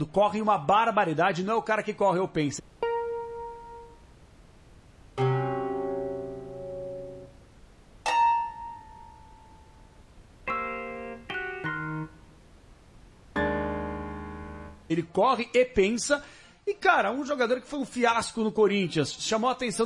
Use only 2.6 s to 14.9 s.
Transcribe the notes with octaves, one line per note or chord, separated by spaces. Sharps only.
A#4
C3 F#3 C#4
A5 A#5
A#3 G4 C5 C#6 E6
F#4 G4 F#6 G7
D#3 C6 F6 F#6 A#6
D#2 G#3 D4 G#6 A6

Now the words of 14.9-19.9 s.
ele corre e pensa. E cara, um jogador que foi um fiasco no Corinthians, chamou a atenção